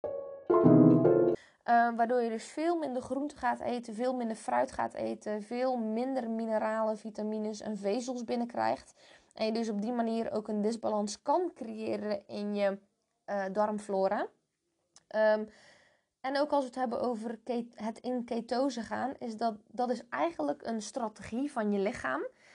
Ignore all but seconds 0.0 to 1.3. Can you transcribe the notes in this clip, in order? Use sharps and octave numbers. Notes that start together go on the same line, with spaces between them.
C#5
F4 A4 E5 C6
C3 D#3 E3 B3 E4 G#4
F4 A4 C5 C#5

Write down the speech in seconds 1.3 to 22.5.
Uh, waardoor je dus veel minder groente gaat eten, veel minder fruit gaat eten, veel minder mineralen, vitamines en vezels binnenkrijgt. En je dus op die manier ook een disbalans kan creëren in je uh, darmflora. Um, en ook als we het hebben over het in ketose gaan, is dat, dat is eigenlijk een strategie van je lichaam